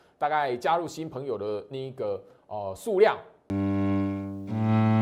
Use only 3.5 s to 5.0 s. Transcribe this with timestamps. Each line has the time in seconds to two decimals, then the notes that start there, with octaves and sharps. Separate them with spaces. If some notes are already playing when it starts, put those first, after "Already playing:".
Already playing: G2
4.52 A2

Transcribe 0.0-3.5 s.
大概加入新朋友的那个呃数量，